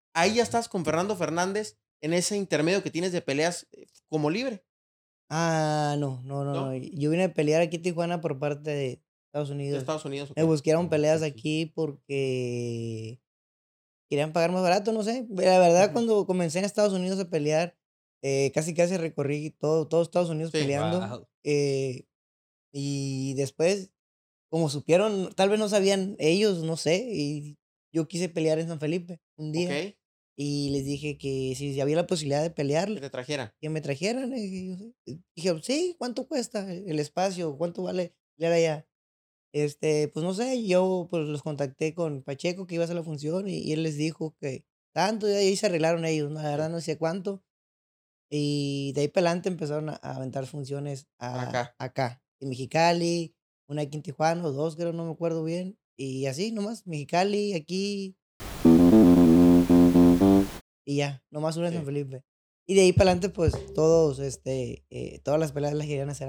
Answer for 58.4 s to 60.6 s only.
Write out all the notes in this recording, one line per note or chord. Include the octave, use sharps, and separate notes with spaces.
E2
F2
A2
F2
F2
E2
F2
F2
F2
G2